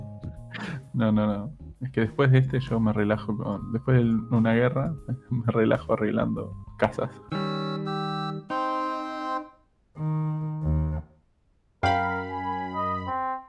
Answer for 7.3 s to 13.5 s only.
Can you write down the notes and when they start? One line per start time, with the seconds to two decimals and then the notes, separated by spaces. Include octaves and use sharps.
7.32 D#3 G3 C#4 E6
7.86 G4 E6
8.50 C4 D#4 C5 G5
9.97 D#3
10.63 D#2
11.83 F#2 A#4 F5 G5 B5
12.31 G#5
12.75 D#5
13.07 C4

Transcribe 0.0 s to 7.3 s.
No, no, no. Es que después de este yo me relajo con. Después de una guerra, me relajo arreglando casas.